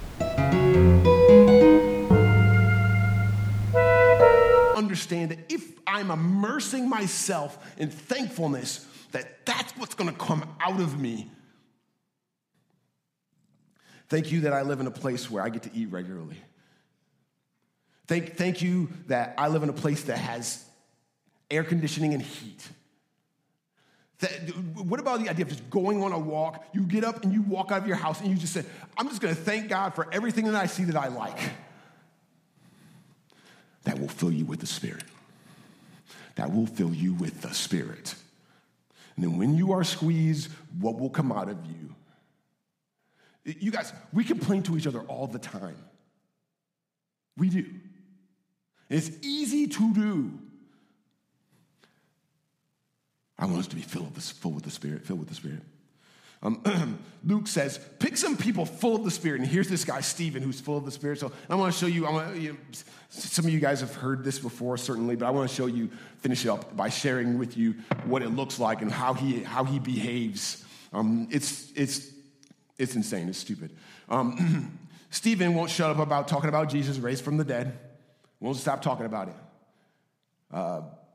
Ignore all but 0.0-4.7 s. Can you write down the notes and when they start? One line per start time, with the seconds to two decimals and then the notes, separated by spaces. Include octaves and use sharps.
0.20 E5
0.38 C#3
0.52 F#3
0.74 F2
1.05 B4
1.28 G#3
1.47 F#5
1.61 D#4
2.10 G#2 F#3 A4 F5
3.73 B4 E5
4.20 A#4 B4 D5 E6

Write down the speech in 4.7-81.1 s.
understand that if I'm immersing myself in thankfulness, that that's what's to come out of me Thank you that I live in a place where I get to eat regularly. Thank, thank you that I live in a place that has air conditioning and heat. That, what about the idea of just going on a walk? You get up and you walk out of your house and you just say, I'm just going to thank God for everything that I see that I like. That will fill you with the Spirit. That will fill you with the Spirit. And then when you are squeezed, what will come out of you? You guys, we complain to each other all the time. We do. It's easy to do. I want us to be filled with the, full with the Spirit, filled with the Spirit. Um, Luke says, pick some people full of the Spirit. And here's this guy, Stephen, who's full of the Spirit. So I want to show you, I want, you know, some of you guys have heard this before, certainly, but I want to show you, finish it up by sharing with you what it looks like and how he, how he behaves. Um, it's, it's it's insane. It's stupid. Um, Stephen won't shut up about talking about Jesus raised from the dead. Won't stop talking about it, uh,